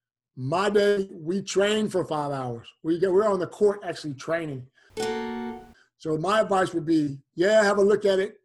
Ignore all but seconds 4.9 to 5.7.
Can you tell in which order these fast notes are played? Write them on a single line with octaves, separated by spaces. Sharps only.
A4 F#4 A#3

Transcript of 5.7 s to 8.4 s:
So my advice would be, yeah, have a look at it.